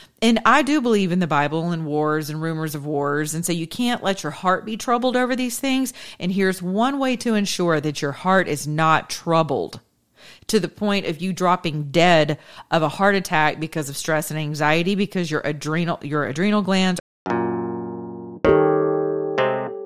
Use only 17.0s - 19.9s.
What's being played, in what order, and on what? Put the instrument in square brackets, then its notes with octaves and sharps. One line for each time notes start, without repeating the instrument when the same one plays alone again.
[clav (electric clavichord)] F#2 A#2
[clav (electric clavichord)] D#3 [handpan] G4 A4 C#5
[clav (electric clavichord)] C3 G#3 C4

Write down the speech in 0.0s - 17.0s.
And I do believe in the Bible and wars and rumors of wars. And so you can't let your heart be troubled over these things. And here's one way to ensure that your heart is not troubled to the point of you dropping dead of a heart attack because of stress and anxiety because your adrenal your adrenal glands